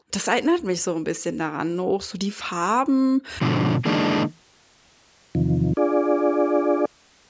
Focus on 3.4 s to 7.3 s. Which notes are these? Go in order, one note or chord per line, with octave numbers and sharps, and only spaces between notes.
G#2 B2 D3 F3
D3 E3 G#3 A#3 D4 D#4
E2 C3 D#3 F3
D4 F4 G#4 D5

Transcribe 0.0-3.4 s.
Das erinnert mich so ein bisschen daran. Auch so die Farben